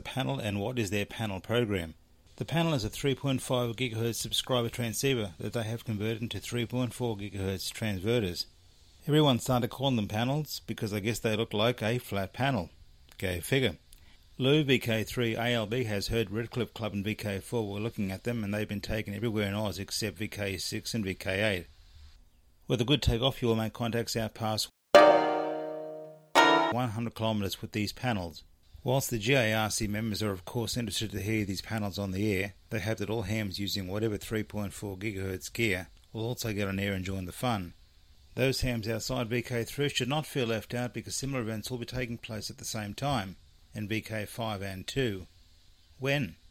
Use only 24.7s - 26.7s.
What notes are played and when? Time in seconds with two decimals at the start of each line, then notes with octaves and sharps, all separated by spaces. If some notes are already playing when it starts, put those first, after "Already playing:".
24.95 D#3 F#3 D5 F5
26.35 D3 E3 A#4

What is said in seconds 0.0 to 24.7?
panel and what is their panel program? The panel is a 3.5 GHz subscriber transceiver that they have converted into 3.4 GHz transverters. Everyone started calling them panels because I guess they look like a flat panel. Go figure. Lou VK3 ALB has heard Redcliffe Club and VK4 were looking at them and they've been taken everywhere in Oz except VK6 and VK8. With a good takeoff you will make contacts out past